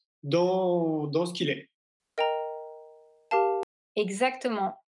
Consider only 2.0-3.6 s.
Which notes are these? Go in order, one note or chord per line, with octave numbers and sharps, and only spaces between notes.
A#4 D#5 G5 A#5
G4 A#4 F5 A5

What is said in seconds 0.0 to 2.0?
dans, dans ce qu'il est.